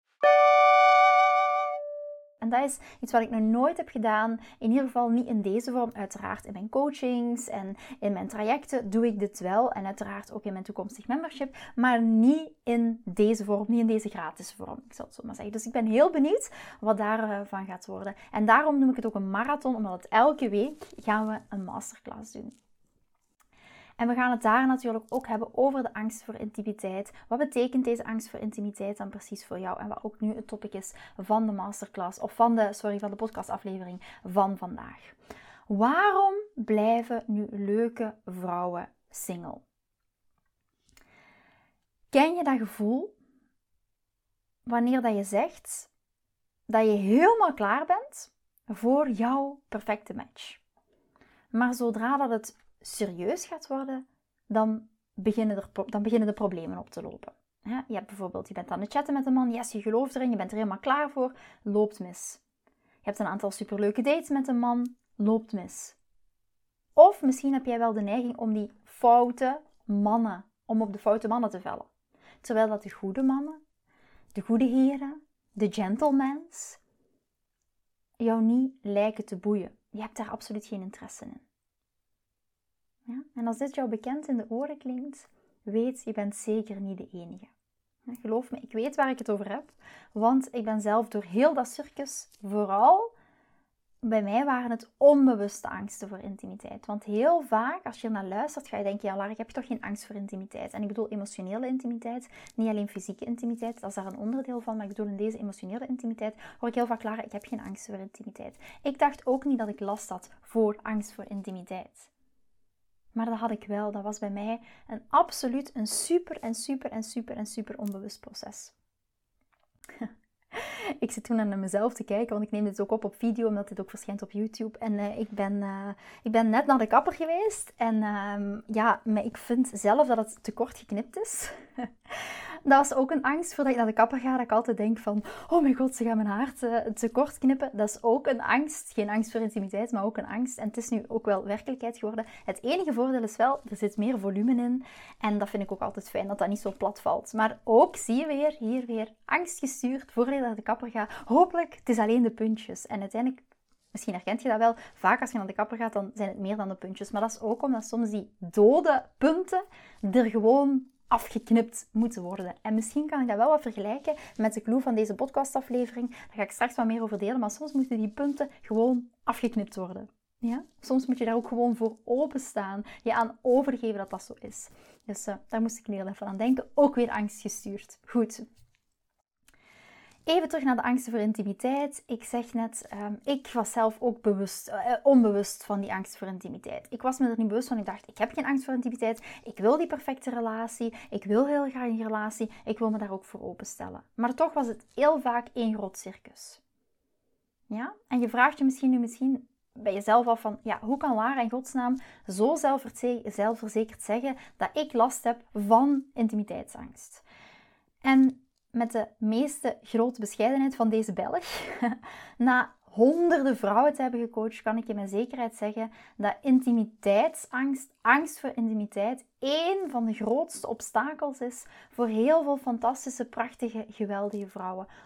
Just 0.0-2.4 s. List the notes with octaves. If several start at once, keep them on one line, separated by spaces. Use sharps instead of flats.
D5 F#5 D6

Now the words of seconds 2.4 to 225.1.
En dat is iets wat ik nog nooit heb gedaan, in ieder geval niet in deze vorm. Uiteraard in mijn coachings en in mijn trajecten doe ik dit wel en uiteraard ook in mijn toekomstig membership, maar niet in deze vorm, niet in deze gratis vorm, ik zal het zo maar zeggen. Dus ik ben heel benieuwd wat daarvan uh, gaat worden. En daarom noem ik het ook een marathon, omdat het elke week gaan we een masterclass doen. En we gaan het daar natuurlijk ook hebben over de angst voor intimiteit. Wat betekent deze angst voor intimiteit dan precies voor jou? En wat ook nu het topic is van de masterclass, of van de, sorry, van de podcastaflevering van vandaag. Waarom blijven nu leuke vrouwen single? Ken je dat gevoel wanneer dat je zegt dat je helemaal klaar bent voor jouw perfecte match? Maar zodra dat het serieus gaat worden, dan beginnen, er, dan beginnen de problemen op te lopen. Je hebt bijvoorbeeld, je bent aan het chatten met een man, yes, je gelooft erin, je bent er helemaal klaar voor, loopt mis. Je hebt een aantal superleuke dates met een man, loopt mis. Of misschien heb jij wel de neiging om die foute mannen, om op de foute mannen te vellen. Terwijl dat de goede mannen, de goede heren, de gentlemans, jou niet lijken te boeien. Je hebt daar absoluut geen interesse in. Ja? En als dit jou bekend in de oren klinkt, weet je bent zeker niet de enige. Geloof me, ik weet waar ik het over heb, want ik ben zelf door heel dat circus vooral bij mij waren het onbewuste angsten voor intimiteit. Want heel vaak, als je naar luistert, ga je denken: ja, Lara, ik heb toch geen angst voor intimiteit? En ik bedoel emotionele intimiteit, niet alleen fysieke intimiteit, dat is daar een onderdeel van. Maar ik bedoel, in deze emotionele intimiteit hoor ik heel vaak: Lara, ik heb geen angst voor intimiteit. Ik dacht ook niet dat ik last had voor angst voor intimiteit. Maar dat had ik wel. Dat was bij mij een absoluut een super en super en super en super onbewust proces. ik zit toen naar mezelf te kijken, want ik neem dit ook op op video, omdat dit ook verschijnt op YouTube. En uh, ik, ben, uh, ik ben net naar de kapper geweest. En uh, ja, maar ik vind zelf dat het te kort geknipt is. dat was ook een angst voordat ik naar de kapper ga. Dat ik altijd denk van, oh mijn god, ze gaan mijn haar te, te kort knippen. Dat is ook een angst. Geen angst voor intimiteit, maar ook een angst. En het is nu ook wel werkelijkheid geworden. Het enige voordeel is wel, er zit meer volume in. En dat vind ik ook altijd fijn, dat dat niet zo plat valt. Maar ook zie je weer, hier weer, angst gestuurd voordat je naar de kapper gaat. Hopelijk, het is alleen de puntjes. En uiteindelijk Misschien herkent je dat wel. Vaak als je naar de kapper gaat, dan zijn het meer dan de puntjes. Maar dat is ook omdat soms die dode punten er gewoon afgeknipt moeten worden. En misschien kan ik dat wel wat vergelijken met de clue van deze podcastaflevering. Daar ga ik straks wat meer over delen. Maar soms moeten die punten gewoon afgeknipt worden. Ja? Soms moet je daar ook gewoon voor openstaan. Je aan overgeven dat dat zo is. Dus uh, daar moest ik nu even aan denken. Ook weer angstgestuurd. Goed. Even terug naar de angsten voor intimiteit. Ik zeg net, um, ik was zelf ook bewust, uh, onbewust van die angst voor intimiteit. Ik was me er niet bewust van. Ik dacht, ik heb geen angst voor intimiteit. Ik wil die perfecte relatie. Ik wil heel graag een relatie. Ik wil me daar ook voor openstellen. Maar toch was het heel vaak één groot circus. Ja? En je vraagt je misschien nu misschien bij jezelf af van, ja, hoe kan Lara in godsnaam zo zelfverzekerd zeggen dat ik last heb van intimiteitsangst? En met de meeste grote bescheidenheid van deze Belg, na honderden vrouwen te hebben gecoacht, kan ik je met zekerheid zeggen dat intimiteitsangst, angst voor intimiteit, één van de grootste obstakels is voor heel veel fantastische, prachtige, geweldige vrouwen.